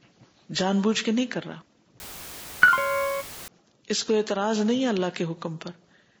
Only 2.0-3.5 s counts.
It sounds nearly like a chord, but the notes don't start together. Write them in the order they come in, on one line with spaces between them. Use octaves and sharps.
F#6 F6 C6 C#5